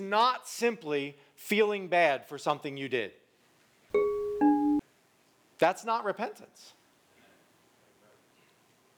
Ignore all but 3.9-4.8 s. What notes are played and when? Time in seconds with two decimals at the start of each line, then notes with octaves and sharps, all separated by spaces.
3.94 G#4
4.41 D4